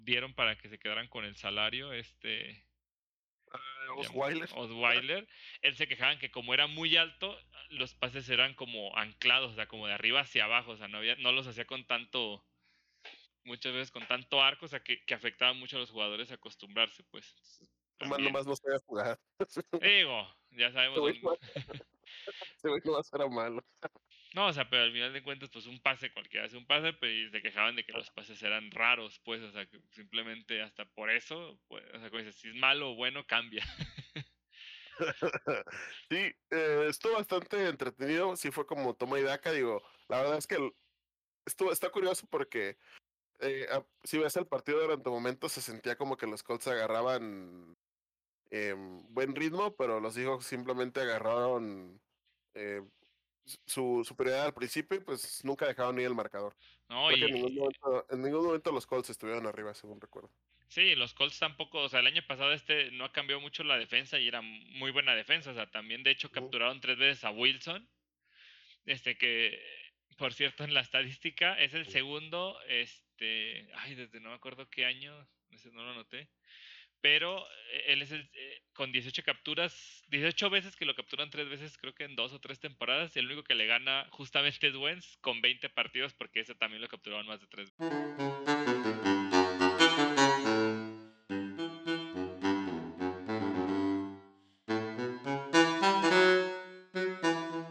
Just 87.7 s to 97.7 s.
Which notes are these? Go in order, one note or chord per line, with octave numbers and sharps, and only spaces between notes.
E3
D3
C#3
D3
B2
A2
G2
F#2
F#2
E3
D3
C#3
A2
G2
E3
E3
F#2
G2
F#2
E2
F#2
A2
G2
F#2
G2
A2
B2
C#3
E3
G3
E3
F#3
F#3
E3
E3